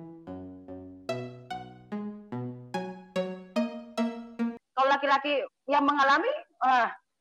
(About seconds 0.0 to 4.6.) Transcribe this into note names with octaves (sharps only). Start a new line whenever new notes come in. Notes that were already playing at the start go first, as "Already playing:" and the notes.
Already playing: E3
F#2
F#2
B2 E5
B1 F#5
G#3
B2
F#3 G#5
F#3 C#5
A#3 D#5
A#3 E5
A#3